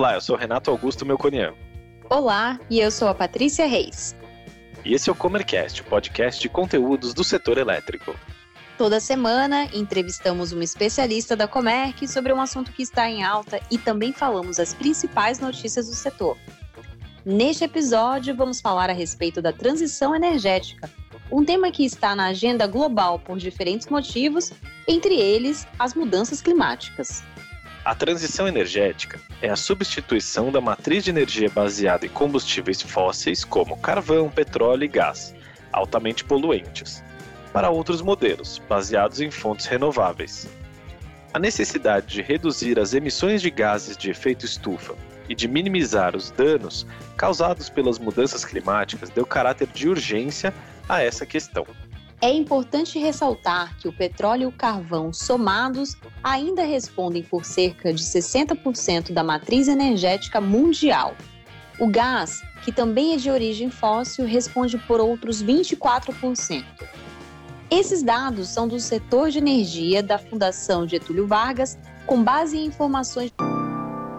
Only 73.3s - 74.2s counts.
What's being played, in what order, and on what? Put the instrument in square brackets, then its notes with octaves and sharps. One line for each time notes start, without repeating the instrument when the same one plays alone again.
[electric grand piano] C3 E3 A#3 D4 D6